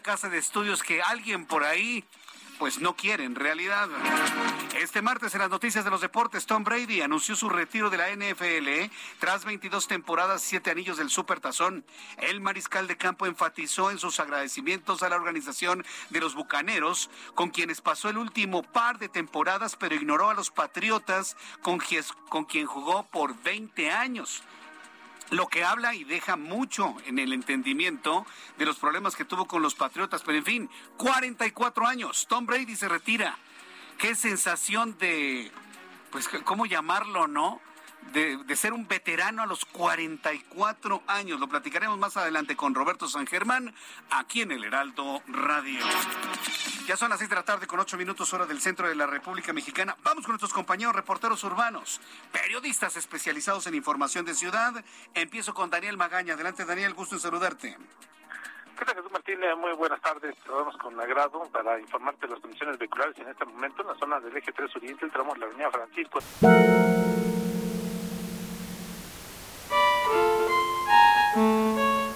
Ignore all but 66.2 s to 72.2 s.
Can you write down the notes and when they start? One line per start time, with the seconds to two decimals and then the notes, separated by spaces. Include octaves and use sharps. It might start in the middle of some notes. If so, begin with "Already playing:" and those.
66.42 F3 F#3 A3 A#4 E5 F#5
69.71 D5 B5
70.08 F4 A4
70.49 C6
70.87 G#5 A#5
71.34 A3
71.76 C#5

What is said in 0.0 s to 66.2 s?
casa de estudios que alguien por ahí pues no quiere en realidad. Este martes en las noticias de los deportes, Tom Brady anunció su retiro de la NFL tras 22 temporadas y 7 anillos del Supertazón. El mariscal de campo enfatizó en sus agradecimientos a la organización de los Bucaneros, con quienes pasó el último par de temporadas, pero ignoró a los Patriotas, con, con quien jugó por 20 años lo que habla y deja mucho en el entendimiento de los problemas que tuvo con los Patriotas. Pero en fin, 44 años, Tom Brady se retira. Qué sensación de, pues, ¿cómo llamarlo, no? de, ser un veterano a los 44 años. Lo platicaremos más adelante con Roberto San Germán, aquí en el Heraldo Radio. Ya son las 6 de la tarde con 8 minutos hora del centro de la República Mexicana. Vamos con nuestros compañeros reporteros urbanos, periodistas especializados en información de ciudad. Empiezo con Daniel Magaña. Adelante Daniel, gusto en saludarte. ¿Qué tal, Jesús Martínez? Muy buenas tardes. Te con agrado para informarte de las condiciones vehiculares en este momento en la zona del eje 3 Oriente, el tramo la avenida Francisco